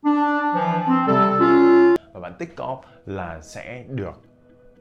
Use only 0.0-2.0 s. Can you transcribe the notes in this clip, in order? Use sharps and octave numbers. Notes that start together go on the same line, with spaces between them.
D4
E3 F3
C4
C3 G3 A4
C#4 F4